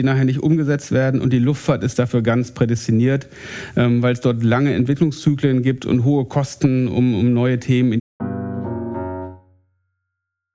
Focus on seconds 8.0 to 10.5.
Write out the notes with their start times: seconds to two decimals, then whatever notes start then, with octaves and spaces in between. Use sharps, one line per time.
8.20 G2 B2
8.56 B2
8.64 F#2 A#2
8.94 F#2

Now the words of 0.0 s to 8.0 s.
nachher nicht umgesetzt werden und die Luftfahrt ist dafür ganz prädestiniert, ähm, weil es dort lange Entwicklungszyklen gibt und hohe Kosten, um, um neue Themen in